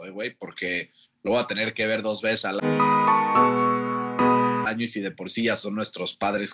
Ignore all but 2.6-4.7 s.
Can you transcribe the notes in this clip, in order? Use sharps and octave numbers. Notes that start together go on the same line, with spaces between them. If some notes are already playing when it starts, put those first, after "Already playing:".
Already playing: D#3 G#3 B3
B5 D#6
A5 C#6
B2 G#3 B3 C#6 E6
B2 G#3 B3 B5 D#6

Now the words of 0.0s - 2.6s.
eh, güey, porque lo voy a tener que ver dos veces al